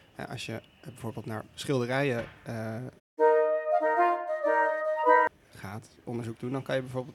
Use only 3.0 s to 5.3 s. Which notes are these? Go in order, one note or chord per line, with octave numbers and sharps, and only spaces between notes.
D#4 A#4 D#5
F5
D#4 A#4 D#5
F4 F5
D#5
D#4 A#4 D5
D#5
D#5
A#5
D#4 A#4 B4 B5